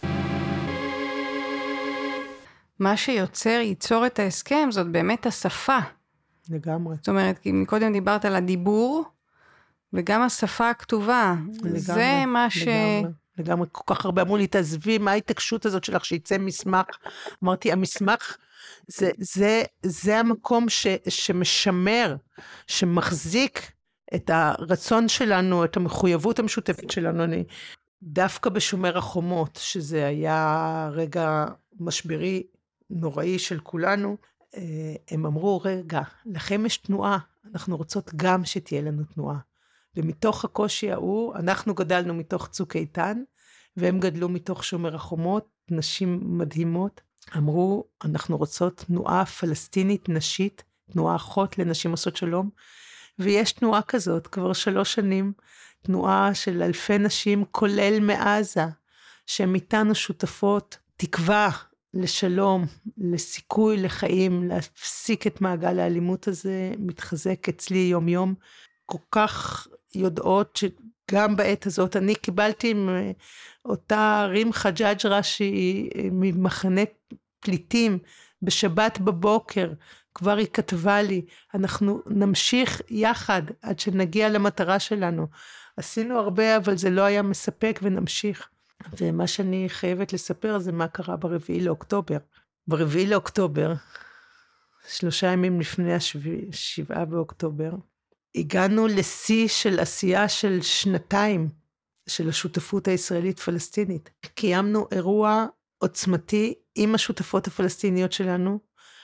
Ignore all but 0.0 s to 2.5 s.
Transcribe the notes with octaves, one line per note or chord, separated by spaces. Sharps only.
F2 C#3 E3 G3
C#4 G#4 C5